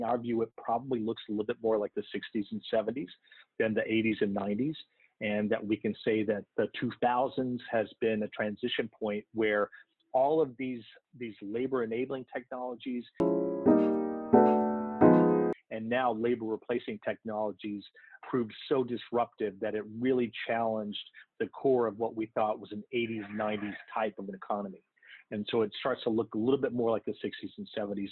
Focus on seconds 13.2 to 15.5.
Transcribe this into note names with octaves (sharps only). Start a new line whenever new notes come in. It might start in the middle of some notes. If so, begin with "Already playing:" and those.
Already playing: F3 G#3 C#4 E4
G3 A#3 D#4 G4
A3 D4 F#4 B4
F3 G#3 B3 D#4 G#4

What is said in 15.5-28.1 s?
and now labor replacing technologies proved so disruptive that it really challenged the core of what we thought was an 80s 90s type of an economy. And so it starts to look a little bit more like the 60s and 70s